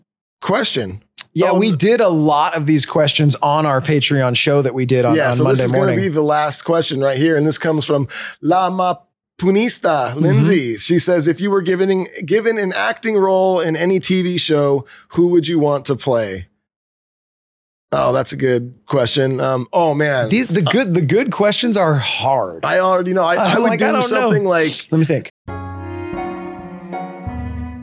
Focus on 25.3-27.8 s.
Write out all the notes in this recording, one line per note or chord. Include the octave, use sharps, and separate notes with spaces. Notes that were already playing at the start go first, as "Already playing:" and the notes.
F#2 C#4 G#4
D#4 F4
F#3 G#3 A#3 C#4 F#5
F3 F#3
C#4 A#4 F#5
D#2 G#2 B2 B3